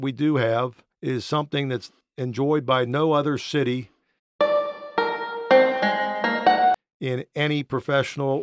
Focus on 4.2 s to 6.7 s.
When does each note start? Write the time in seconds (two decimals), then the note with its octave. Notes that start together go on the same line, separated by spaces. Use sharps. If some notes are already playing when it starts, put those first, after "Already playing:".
4.41 D5
4.98 A#4
5.51 C4
5.82 G#3
6.24 A#3
6.46 F#5